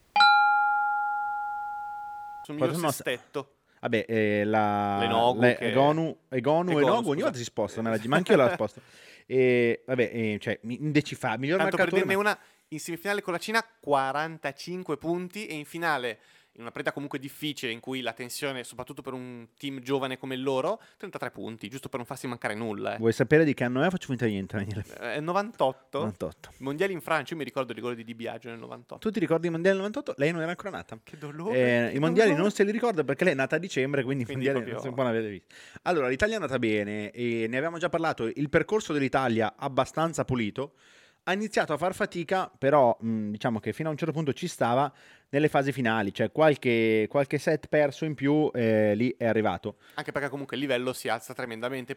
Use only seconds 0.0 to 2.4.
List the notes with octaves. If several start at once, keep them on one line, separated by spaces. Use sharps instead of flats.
G#5 F6